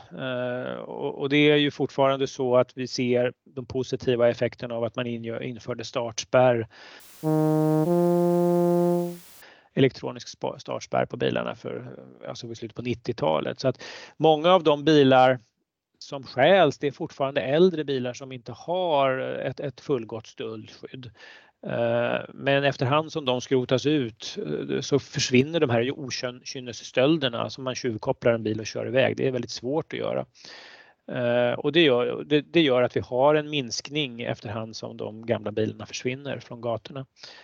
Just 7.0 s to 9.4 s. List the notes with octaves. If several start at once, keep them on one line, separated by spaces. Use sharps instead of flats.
D#3
F3